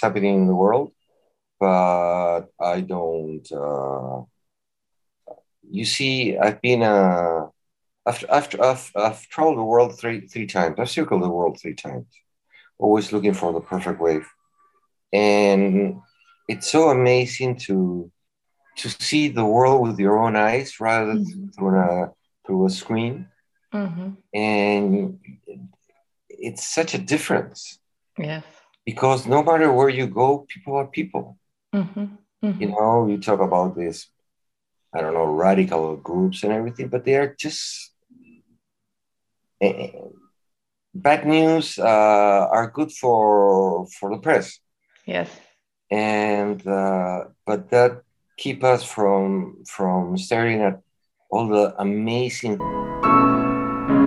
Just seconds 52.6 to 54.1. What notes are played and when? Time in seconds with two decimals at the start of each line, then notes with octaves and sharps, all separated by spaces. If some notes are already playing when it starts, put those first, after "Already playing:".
Already playing: C#3 E3 G#3 B3 B5
53.03 B2 A3 C#4 C#6 E6
53.88 C#3 G#3 C#4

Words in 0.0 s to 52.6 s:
happening in the world, but I don't. Uh, you see, I've been uh, after after I've, I've traveled the world three three times. I've circled the world three times, always looking for the perfect wave, and it's so amazing to to see the world with your own eyes rather than mm-hmm. through a through a screen Mm-hmm. And it's such a difference. Yes. Because no matter where you go, people are people. Mm-hmm. Mm-hmm. You know, you talk about this, I don't know, radical groups and everything, but they are just uh, bad news uh, are good for for the press. Yes. And uh, but that keep us from from staring at all the amazing